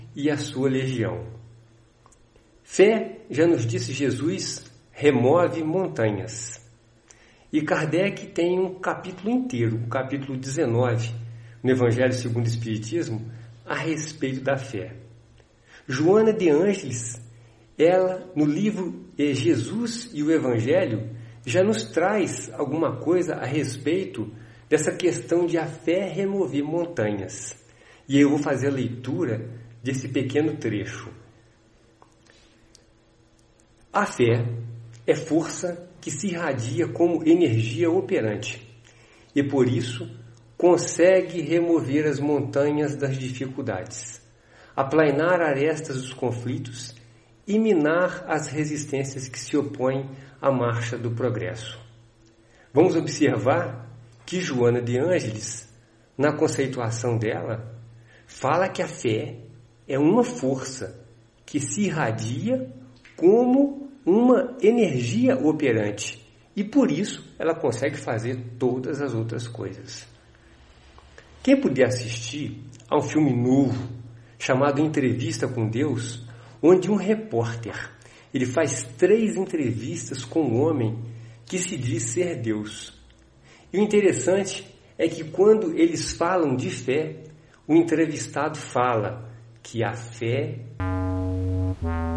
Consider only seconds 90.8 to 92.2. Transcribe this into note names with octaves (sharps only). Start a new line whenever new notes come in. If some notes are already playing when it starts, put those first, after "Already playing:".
Already playing: F#2
E2